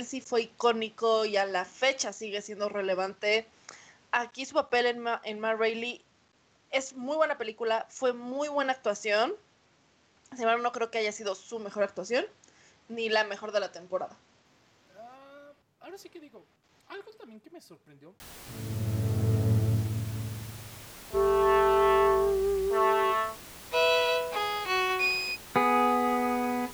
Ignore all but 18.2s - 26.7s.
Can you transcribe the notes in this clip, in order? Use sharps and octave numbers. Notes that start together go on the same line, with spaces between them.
F#1 C#2 A2
A#1 A3 G4
A3
B4 E5
G#4
F#4
D#7
B3 G#4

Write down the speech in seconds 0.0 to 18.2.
sí fue icónico y a la fecha sigue siendo relevante. Aquí su papel en Ma, en Rainey es muy buena película, fue muy buena actuación. Sin embargo, no creo que haya sido su mejor actuación, ni la mejor de la temporada. Ah, ahora sí que digo, algo también que me sorprendió